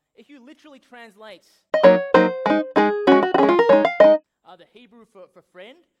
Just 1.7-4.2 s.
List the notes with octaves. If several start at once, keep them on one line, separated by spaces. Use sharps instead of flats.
D#5
F#3 A#3 D#4 C#5
F#3 A#3 D#4 C5
G#3 D#4
G#3 D#4 G#4
G#3 C#4 F#4
F#4
F#4
G#3 C#4 G#4
F4
A#4
G#3 D#4 C#5
F5
G#3 D#4 D#5